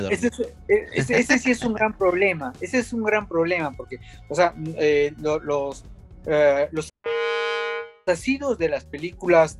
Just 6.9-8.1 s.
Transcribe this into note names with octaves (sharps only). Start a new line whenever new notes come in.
G#3 A#4